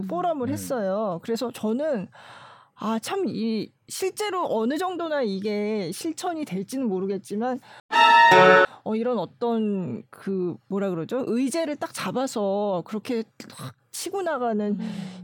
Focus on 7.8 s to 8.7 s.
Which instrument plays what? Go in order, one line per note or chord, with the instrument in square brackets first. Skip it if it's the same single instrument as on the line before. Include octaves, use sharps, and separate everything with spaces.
[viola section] E5 A5 A#5
[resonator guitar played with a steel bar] F#3 [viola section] A4 C#5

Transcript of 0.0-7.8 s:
포럼을 음. 했어요. 그래서 저는 아, 참, 이, 실제로 어느 정도나 이게 실천이 될지는 모르겠지만,